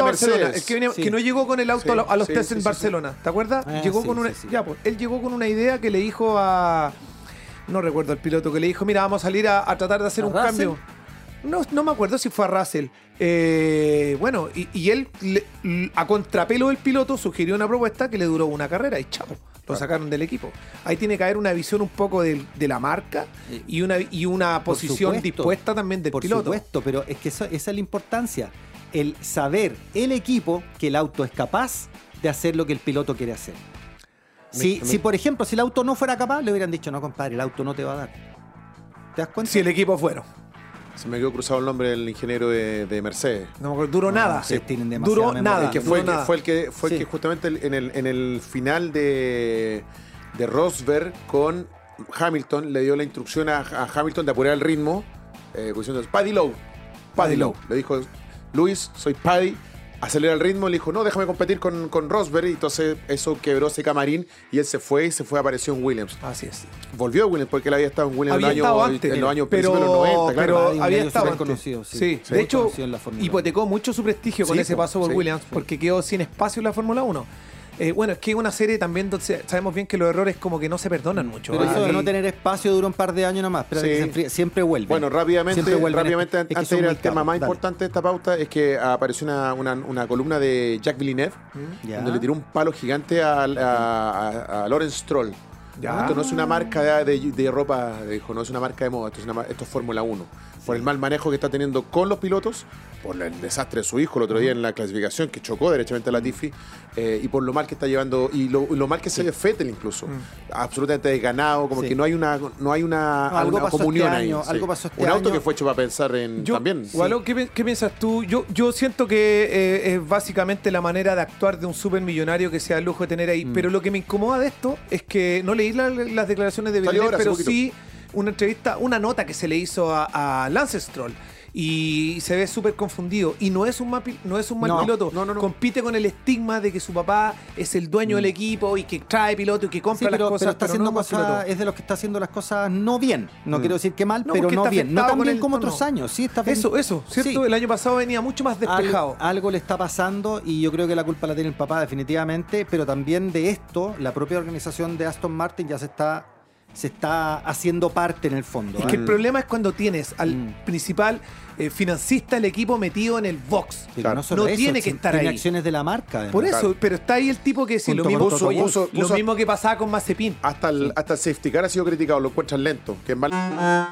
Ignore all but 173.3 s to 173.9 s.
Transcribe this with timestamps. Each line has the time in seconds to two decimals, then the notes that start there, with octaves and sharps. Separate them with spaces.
173.31 F#3
173.50 D#3
173.57 F3